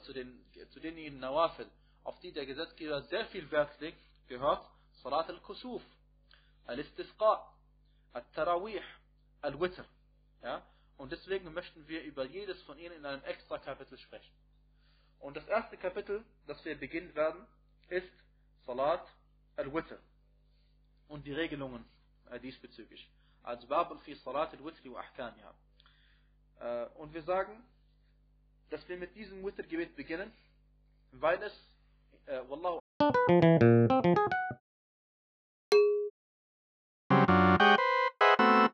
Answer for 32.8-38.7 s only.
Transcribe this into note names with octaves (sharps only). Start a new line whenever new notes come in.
D4
B4
F3
E3
A#2
C4
F3
G#4
F#5
G#4
C#3 F#3 G3 C4
F#2 F#3 D4 F4
G#3 G4 C#5 D#5 F#5 G5
B4 C5
G#4 B4 C5 D#5 E5 F#5
A3 B3 C4 F#4 E6